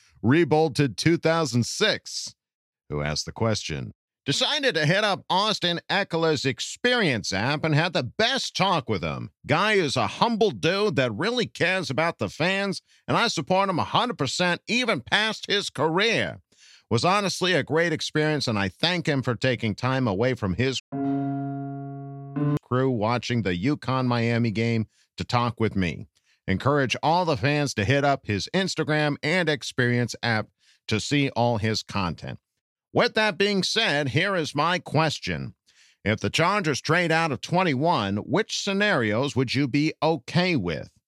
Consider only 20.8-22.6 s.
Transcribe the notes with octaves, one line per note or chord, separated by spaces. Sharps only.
C#3
D3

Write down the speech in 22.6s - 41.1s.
crew watching the UConn Miami game to talk with me. Encourage all the fans to hit up his Instagram and Experience app to see all his content. With that being said, here is my question. If the Chargers trade out of 21, which scenarios would you be okay with?